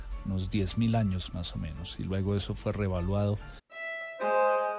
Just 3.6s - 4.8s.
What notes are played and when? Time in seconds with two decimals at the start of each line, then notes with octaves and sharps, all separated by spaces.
3.71 E5
4.20 G#3 C5